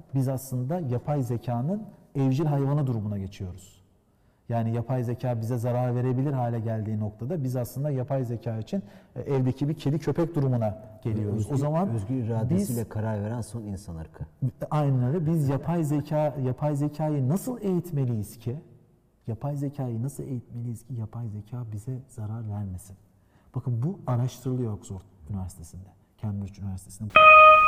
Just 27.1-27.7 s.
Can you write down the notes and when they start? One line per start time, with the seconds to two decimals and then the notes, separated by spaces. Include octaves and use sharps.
27.16 D#5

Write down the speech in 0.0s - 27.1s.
biz aslında yapay zekanın evcil hayvanı durumuna geçiyoruz. Yani yapay zeka bize zarar verebilir hale geldiği noktada biz aslında yapay zeka için e, evdeki bir kedi köpek durumuna geliyoruz. Özgür, o zaman özgür iradesiyle biz karar veren son insan ırkı. Aynen öyle. Biz yapay zeka yapay zekayı nasıl eğitmeliyiz ki? Yapay zekayı nasıl eğitmeliyiz ki yapay zeka bize zarar vermesin? Bakın bu araştırılıyor Oxford Üniversitesi'nde, Cambridge Üniversitesi'nde.